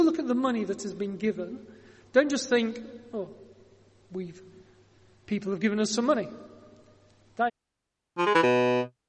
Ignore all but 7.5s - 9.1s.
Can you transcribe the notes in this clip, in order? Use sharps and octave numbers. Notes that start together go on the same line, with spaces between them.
F3
G#3
E3
B2